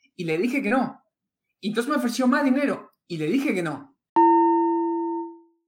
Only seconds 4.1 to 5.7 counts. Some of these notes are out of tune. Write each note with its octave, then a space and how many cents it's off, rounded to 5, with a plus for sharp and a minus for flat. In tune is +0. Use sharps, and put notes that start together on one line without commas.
E4 +30 A#5 -35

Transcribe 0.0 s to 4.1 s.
Y le dije que no. Y entonces me ofreció más dinero. Y le dije que no.